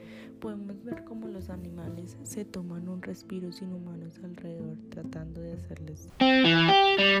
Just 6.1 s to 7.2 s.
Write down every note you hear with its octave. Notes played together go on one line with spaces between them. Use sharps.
C4
E3
G4
G3